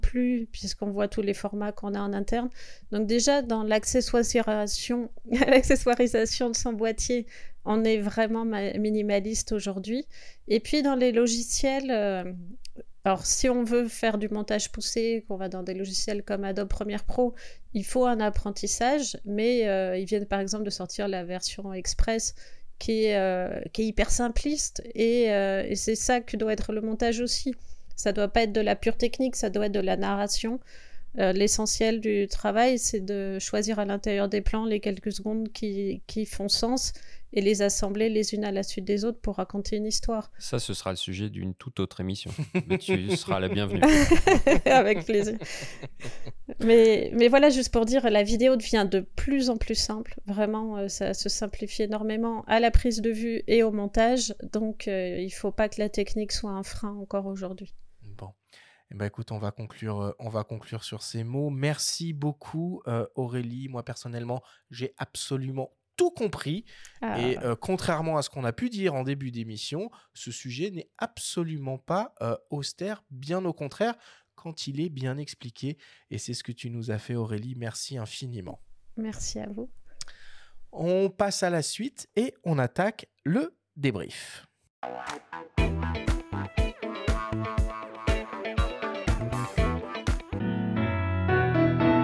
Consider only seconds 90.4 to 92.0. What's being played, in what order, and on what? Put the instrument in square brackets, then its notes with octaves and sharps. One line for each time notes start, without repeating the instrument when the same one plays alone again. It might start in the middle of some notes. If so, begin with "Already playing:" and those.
Already playing: [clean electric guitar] A2 F#3 B3
F#2 F#3 C#4 E4
[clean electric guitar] E2 B2 B3 [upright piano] F#4
[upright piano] E4
[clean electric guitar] B2 B3 F#4 A4 [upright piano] E4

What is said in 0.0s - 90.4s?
plus, puisqu'on voit tous les formats qu'on a en interne. Donc déjà dans l'accessoirisation, de son boîtier, on est vraiment minimaliste aujourd'hui. Et puis dans les logiciels, euh, alors si on veut faire du montage poussé, qu'on va dans des logiciels comme Adobe Premiere Pro, il faut un apprentissage, mais euh, ils viennent par exemple de sortir la version Express qui est, euh, qui est hyper simpliste. Et, et c'est ça que doit être le montage aussi. Ça doit pas être de la pure technique, ça doit être de la narration. Euh, l'essentiel du travail, c'est de choisir à l'intérieur des plans les quelques secondes qui, qui, font sens et les assembler les unes à la suite des autres pour raconter une histoire. Ça, ce sera le sujet d'une toute autre émission. mais tu seras la bienvenue. Avec plaisir. mais, mais voilà, juste pour dire, la vidéo devient de plus en plus simple. Vraiment, euh, ça se simplifie énormément à la prise de vue et au montage. Donc, euh, il ne faut pas que la technique soit un frein encore aujourd'hui. Bon. Ben écoute, on va conclure, euh, on va conclure sur ces mots. Merci beaucoup euh, Aurélie. Moi personnellement, j'ai absolument tout compris. Ah. Et euh, contrairement à ce qu'on a pu dire en début d'émission, ce sujet n'est absolument pas austère, bien au contraire, quand il est bien expliqué. Et c'est ce que tu nous as fait Aurélie. Merci infiniment. Merci à vous. On passe à la suite et on attaque le débrief.